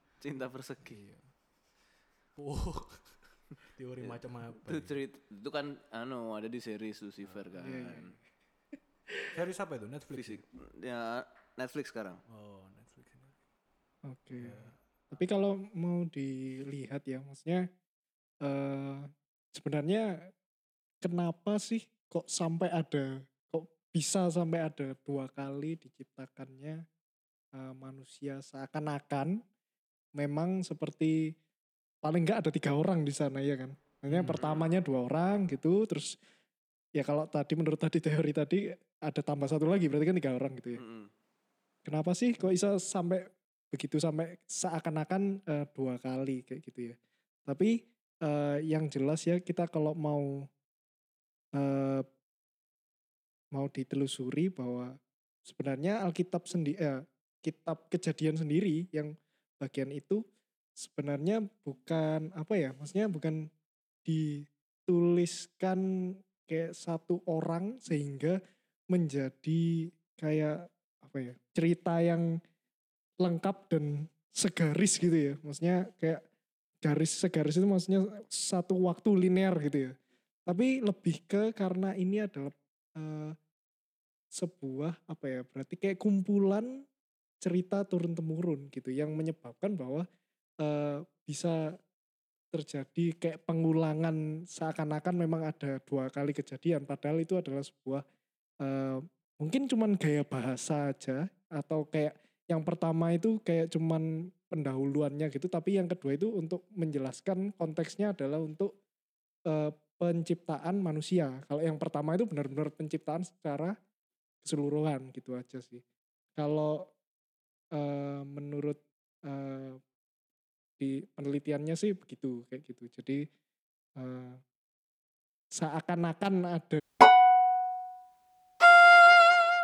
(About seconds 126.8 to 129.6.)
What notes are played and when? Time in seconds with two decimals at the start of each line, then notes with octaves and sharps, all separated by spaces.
127.01 F#5 B5
128.61 F5